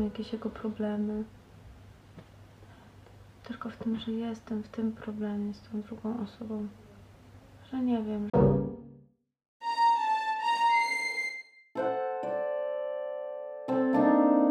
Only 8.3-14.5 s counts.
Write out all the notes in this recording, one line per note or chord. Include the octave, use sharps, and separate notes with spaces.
G#1 C#2 C#3 G3 A#3 B3
A#5
A5
A#5
C7
A4 C5 F#5
D5
C4 A4
A#3 D4 D#4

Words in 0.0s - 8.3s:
jakieś jego problemy. Tylko w tym, że jestem w tym problemie z tą drugą osobą. Że nie wiem,